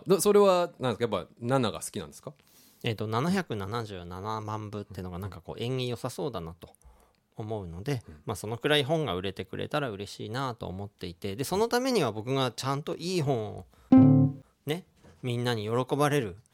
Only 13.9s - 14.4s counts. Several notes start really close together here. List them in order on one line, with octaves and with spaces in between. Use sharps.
C4 A2 D3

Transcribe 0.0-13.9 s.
どそれは、なんですか？やっぱ、7が好きなんですか？えっ、と777万部っていうのがなんかこう縁起良さそうだなと 思うので、まあそのくらい本が売れてくれたら嬉しいなと思っていてでそのためには僕がちゃんといい本を